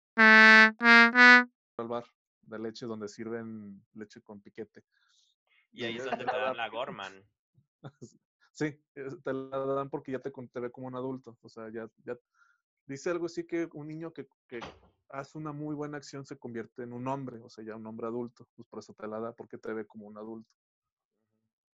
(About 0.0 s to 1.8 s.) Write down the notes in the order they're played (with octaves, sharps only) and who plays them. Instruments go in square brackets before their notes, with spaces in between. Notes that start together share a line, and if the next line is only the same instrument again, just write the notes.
[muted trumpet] A3
A#3
B3